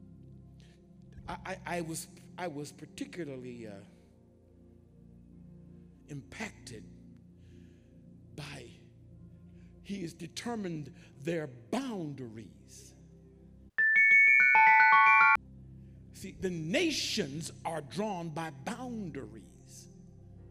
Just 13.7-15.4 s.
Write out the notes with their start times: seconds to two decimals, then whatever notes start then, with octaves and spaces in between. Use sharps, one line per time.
13.78 A6
13.96 C#7
14.11 C#7
14.27 D7
14.40 F#6
14.55 A5
14.67 B6
14.80 F#6
14.92 C#6
15.06 D7
15.21 F6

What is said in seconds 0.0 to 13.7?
I, I, I was, I was particularly. Uh, impacted by, he has determined their boundaries.